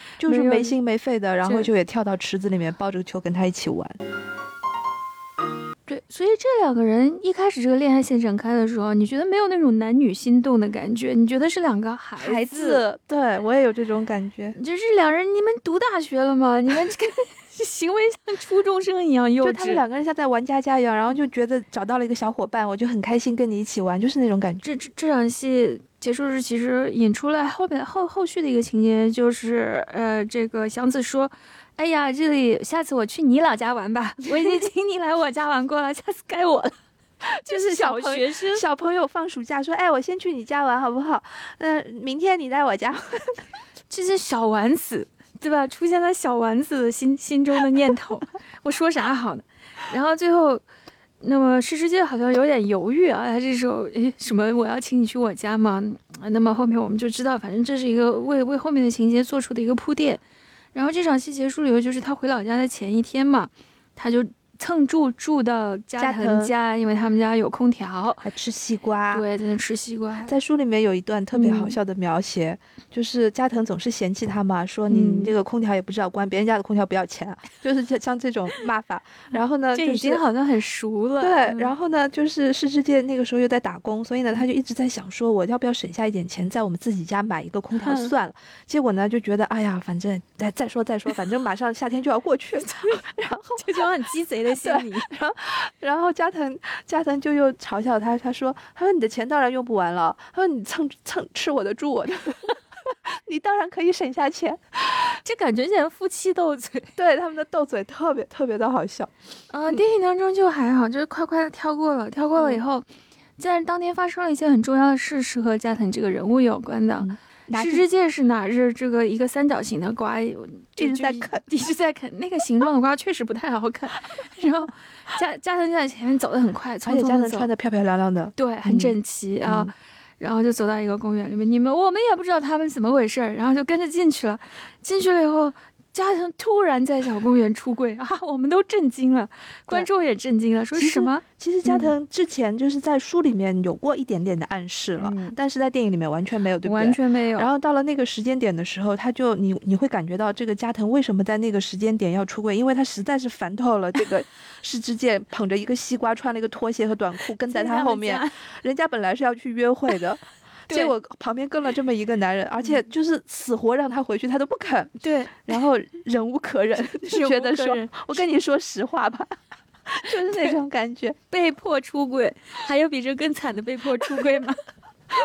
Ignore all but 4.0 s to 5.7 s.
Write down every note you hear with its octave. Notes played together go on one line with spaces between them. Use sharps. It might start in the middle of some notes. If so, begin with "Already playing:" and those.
Already playing: G#2 G3 C#4 F4
F6
C#6
C6
A#5
C6
D#3 A#3 F4 D#6